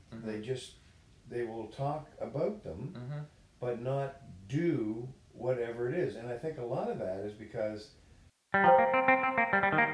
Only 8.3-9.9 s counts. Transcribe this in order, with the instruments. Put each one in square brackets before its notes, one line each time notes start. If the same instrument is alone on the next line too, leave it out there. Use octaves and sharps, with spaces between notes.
[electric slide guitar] G3
[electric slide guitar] F3 [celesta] C5 G5 A#5
[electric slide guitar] A#3
C4
C4
C4
A#3
G3
G3
D#3
A#3